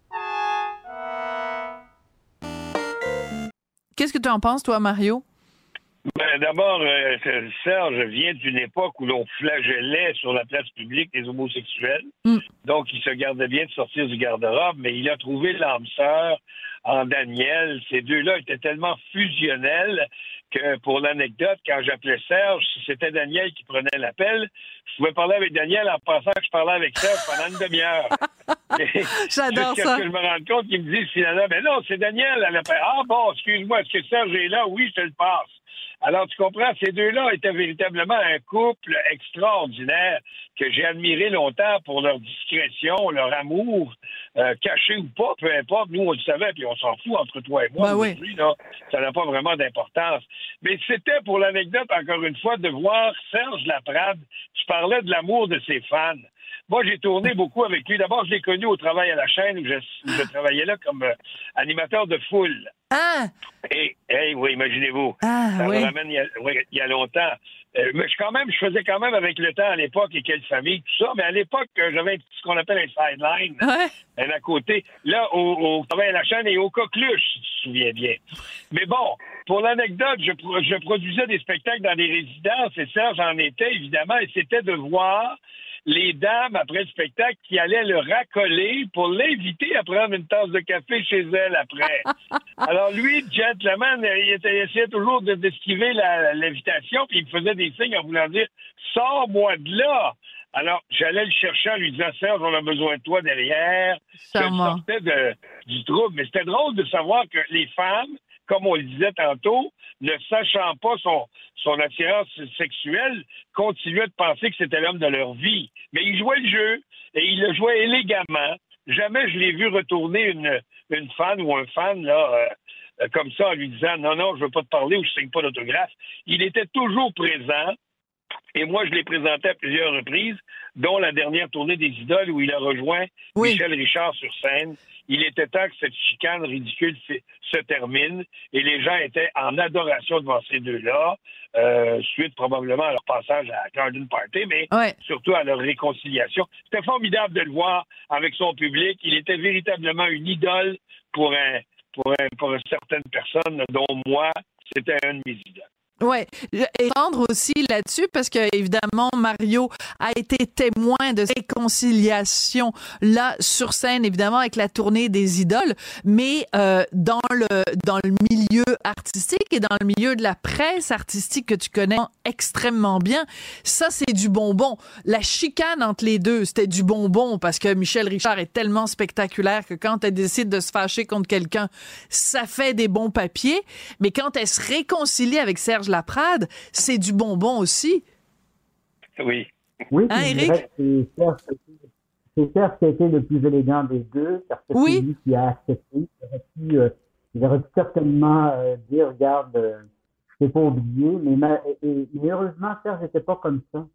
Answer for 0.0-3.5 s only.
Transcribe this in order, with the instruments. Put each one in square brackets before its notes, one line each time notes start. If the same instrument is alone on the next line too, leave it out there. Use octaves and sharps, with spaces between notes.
[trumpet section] F#4 G#4 G#5 A5
A#3 B3 E5 F#5
[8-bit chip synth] E2 D4
[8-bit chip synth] D4 C7 [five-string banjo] A#4
[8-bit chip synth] D2 F5 [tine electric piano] B4 C5 B6
[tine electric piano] A3